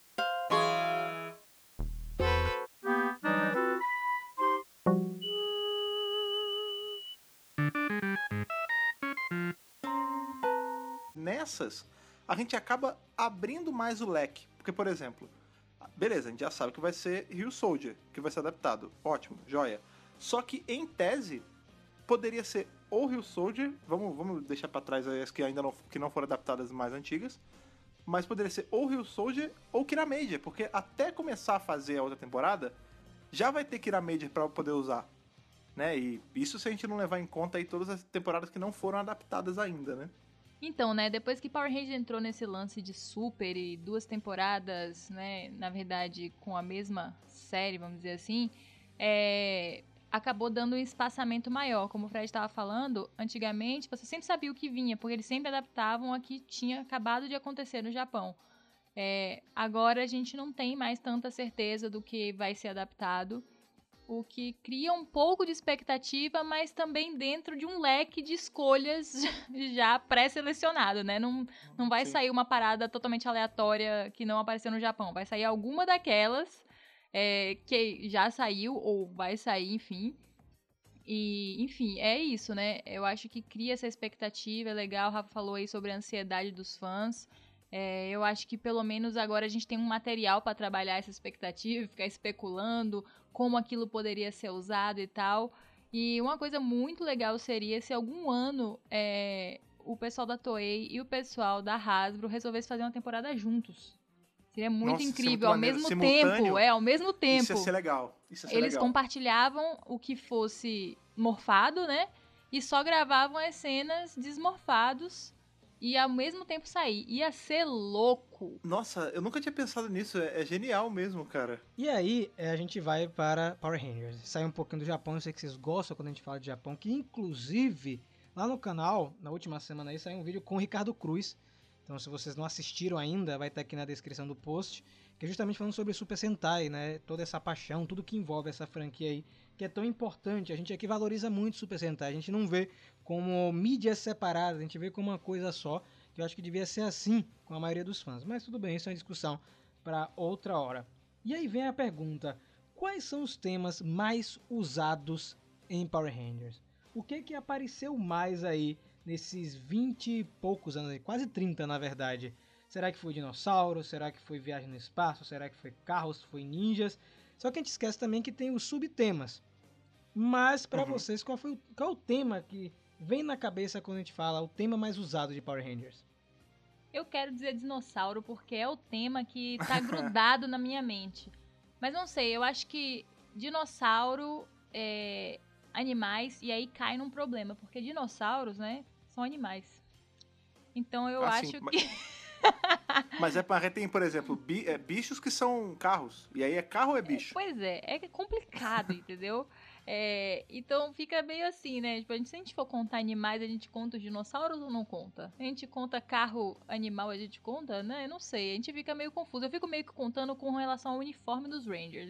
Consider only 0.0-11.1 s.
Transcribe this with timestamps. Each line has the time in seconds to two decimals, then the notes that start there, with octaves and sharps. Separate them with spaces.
0.18 C5 F5
0.50 E3 F#3 G#4 D#5 F5 C6 C#6
1.79 D#1
2.20 E2 F#4 A4 B4 C5
2.84 A#3 B3 G4
3.23 E3 F#3 G3 D4 D#4
3.54 C4 F4 F#4 A4 B4
3.80 B5
4.39 D#4 G4 C5 C6
4.86 F3 G3 F#4
5.22 G#4 F#7
7.58 D3
7.75 D4
7.90 G#3
8.02 G3
8.16 G#5
8.31 G#2
8.50 E5
8.69 A#5
9.03 C#4
9.17 C6
9.31 F3
9.84 C4 C#4 A#5
10.43 B4 A5 A#5